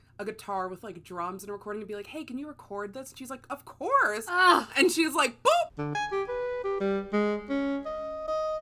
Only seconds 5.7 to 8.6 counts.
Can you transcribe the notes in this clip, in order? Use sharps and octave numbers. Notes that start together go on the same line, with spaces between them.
D3
G#5
G4
B4
G4
G3
G#3
C#4
D#5
D#5